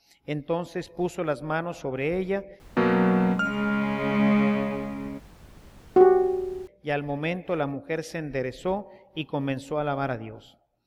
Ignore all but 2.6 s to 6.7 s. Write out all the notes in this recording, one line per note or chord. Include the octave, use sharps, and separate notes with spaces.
F#2 B2 F#3 A#3
C#3 G#3 F6
F#4 G4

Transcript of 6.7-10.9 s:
y al momento la mujer se enderezó y comenzó a alabar a Dios.